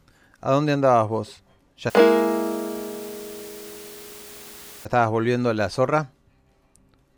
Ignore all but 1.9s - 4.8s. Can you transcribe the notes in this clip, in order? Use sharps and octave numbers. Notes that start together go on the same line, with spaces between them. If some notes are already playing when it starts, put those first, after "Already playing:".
G#3 A#3 E4